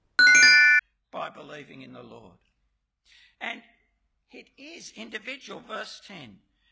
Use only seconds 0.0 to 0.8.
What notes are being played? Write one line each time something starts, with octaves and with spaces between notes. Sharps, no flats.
F#6
C7
D7
A6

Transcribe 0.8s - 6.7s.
by believing in the Lord. And it is individual, verse 10.